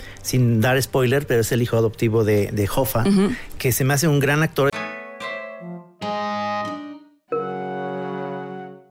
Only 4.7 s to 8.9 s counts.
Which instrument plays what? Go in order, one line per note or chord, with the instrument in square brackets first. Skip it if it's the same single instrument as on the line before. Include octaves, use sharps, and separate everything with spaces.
[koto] A3 B3 G#5 [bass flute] C#5
[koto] G4 C5 E5
[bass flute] F3
[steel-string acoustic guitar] G#3 [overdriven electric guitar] D#4 G#4 [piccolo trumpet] D#5
[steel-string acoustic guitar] D4 D#4
[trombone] C#3 [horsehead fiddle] F#3 F#5 [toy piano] A#4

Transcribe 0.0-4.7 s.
sin dar spoiler, pero es el hijo adoptivo de, de Hoffa, que se me hace un gran actor.